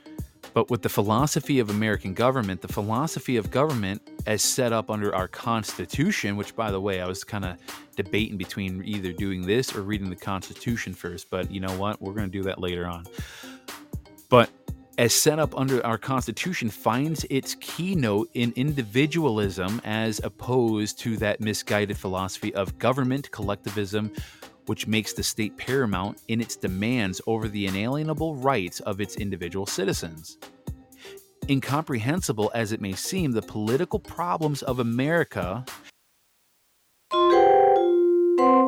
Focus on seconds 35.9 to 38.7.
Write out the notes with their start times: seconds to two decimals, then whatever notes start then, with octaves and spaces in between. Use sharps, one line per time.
37.11 F4 D#5 C6
37.30 G4 G#4 B4 C5 F#5 G5
37.76 F4
38.38 C4 B4 C5 F#5 C6